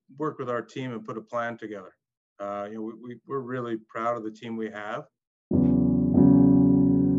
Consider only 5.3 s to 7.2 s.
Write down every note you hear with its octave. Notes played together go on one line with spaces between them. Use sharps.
E2 C#3 F#3
E2 C#3 F#3